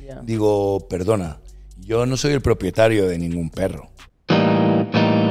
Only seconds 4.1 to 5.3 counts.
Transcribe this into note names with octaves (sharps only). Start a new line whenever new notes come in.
A2 E3 G3 A#3 D#4
A2 E3 G3 A#3 D#4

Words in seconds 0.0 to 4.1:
Digo, perdona, yo no soy el propietario de ningún perro.